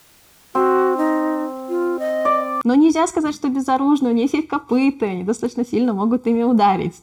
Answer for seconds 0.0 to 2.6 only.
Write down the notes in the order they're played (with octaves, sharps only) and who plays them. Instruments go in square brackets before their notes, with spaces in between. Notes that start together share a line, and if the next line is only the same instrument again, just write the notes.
[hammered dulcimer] C4 [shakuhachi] F#4
[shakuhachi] D#4
F4
D#5
[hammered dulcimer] D5